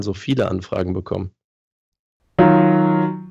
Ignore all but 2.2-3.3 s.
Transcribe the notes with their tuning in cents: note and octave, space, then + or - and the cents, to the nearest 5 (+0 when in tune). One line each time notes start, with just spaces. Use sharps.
D#3 +0 F#3 +0 F4 -5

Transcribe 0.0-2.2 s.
so viele Anfragen bekommen.